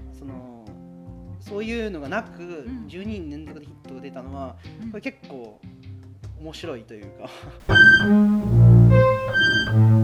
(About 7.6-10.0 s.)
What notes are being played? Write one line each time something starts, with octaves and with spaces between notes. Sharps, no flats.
G6
G#3
A#1
C5
G6
A2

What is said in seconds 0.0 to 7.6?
そのそういうのがなく、ん。12人連続でヒットが出たのはうん。これ結構面白いというか